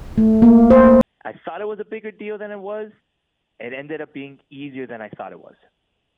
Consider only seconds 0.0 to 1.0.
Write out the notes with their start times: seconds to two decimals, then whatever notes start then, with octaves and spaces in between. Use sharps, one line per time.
0.18 A3
0.42 A#3
0.70 C5